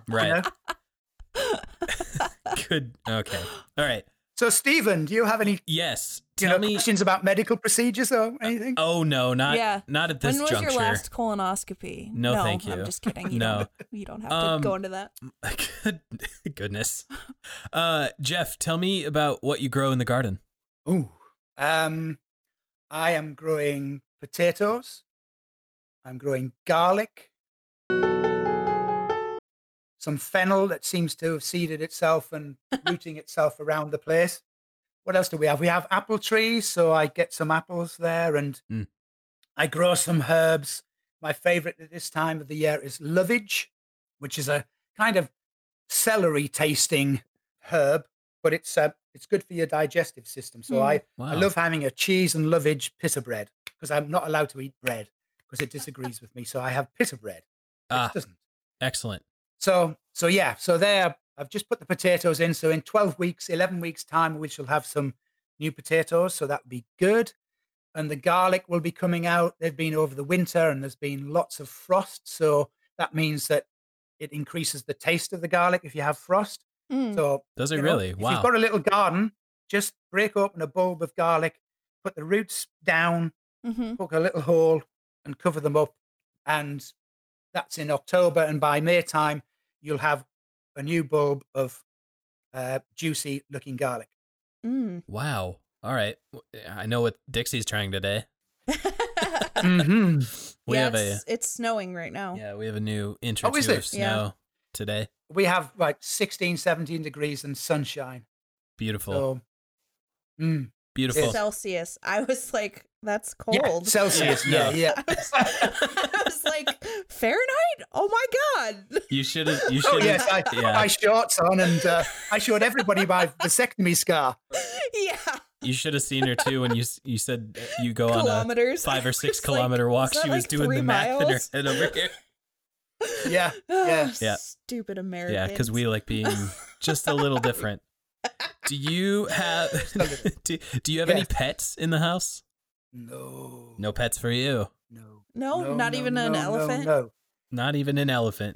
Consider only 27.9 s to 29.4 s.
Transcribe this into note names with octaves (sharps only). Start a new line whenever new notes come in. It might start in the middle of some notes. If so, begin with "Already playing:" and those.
Already playing: E2 B2 F#3 F#4
A4
A4
G#4
G#4
G#4
F#4 A4